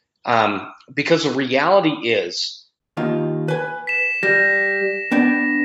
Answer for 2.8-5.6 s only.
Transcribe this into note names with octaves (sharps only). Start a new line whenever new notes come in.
D#2 D#3 F4
B4 G#5
B6 E7
G3 A#6
B3 D4 G5